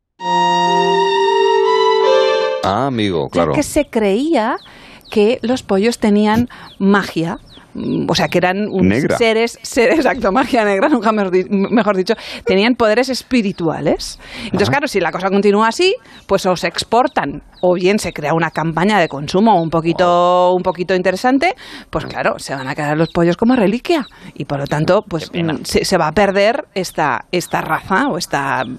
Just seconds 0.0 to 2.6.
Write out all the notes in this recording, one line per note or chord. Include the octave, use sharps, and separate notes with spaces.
F3 A#5
G4
A4
B5
C5 D5